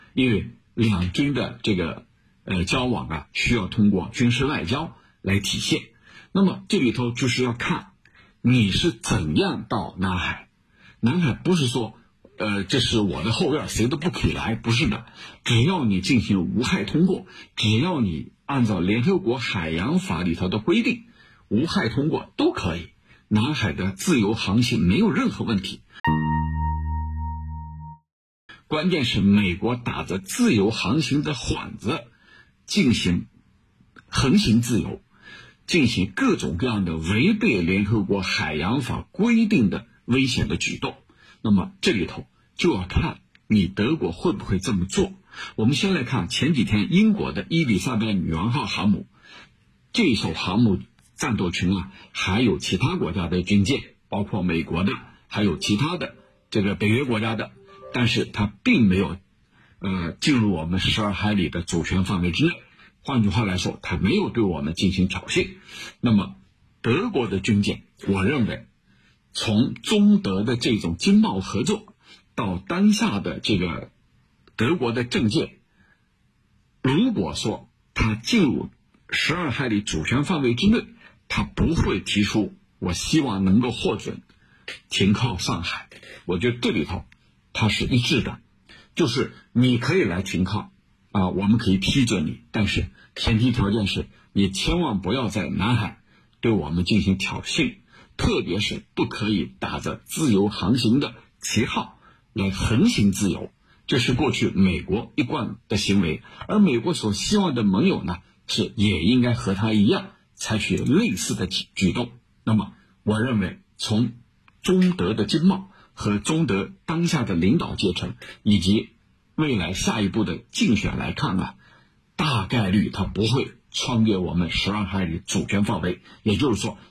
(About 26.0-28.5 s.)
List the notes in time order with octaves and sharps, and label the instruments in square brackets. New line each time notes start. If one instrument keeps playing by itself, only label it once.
[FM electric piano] D#2 A#5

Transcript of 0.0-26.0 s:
因为两军的这个呃交往啊，需要通过军事外交来体现。那么这里头就是要看你是怎样到南海？南海不是说，呃，这是我的后院，谁都不可以来，不是的。只要你进行无害通过，只要你按照联合国海洋法里头的规定，无害通过都可以。南海的自由航行没有任何问题。